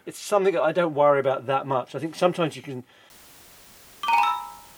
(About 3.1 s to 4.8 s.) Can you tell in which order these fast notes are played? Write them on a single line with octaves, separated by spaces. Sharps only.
D6 A#5 G#5 B5 E6